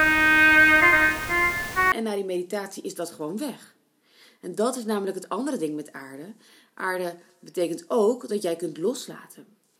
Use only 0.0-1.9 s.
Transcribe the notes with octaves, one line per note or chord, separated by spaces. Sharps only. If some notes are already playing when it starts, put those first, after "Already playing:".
Already playing: D#4
F4
D#4
F4
F#4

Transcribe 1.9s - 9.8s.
En na die meditatie is dat gewoon weg. En dat is namelijk het andere ding met aarde. Aarde betekent ook dat jij kunt loslaten.